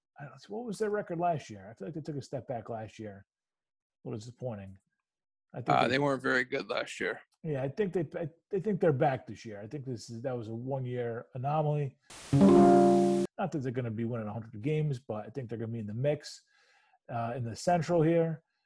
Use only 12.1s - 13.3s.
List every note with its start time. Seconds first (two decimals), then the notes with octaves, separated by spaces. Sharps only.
12.33 C#3
12.41 G3
12.49 F4
12.56 G3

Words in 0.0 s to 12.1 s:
I don't know, what was their record last year? I feel like they took a step back last year. A little disappointing. I think Uh, they- they weren't very good last year. yeah, I think they I, they think they're back this year. I think this is that was a one year anomaly.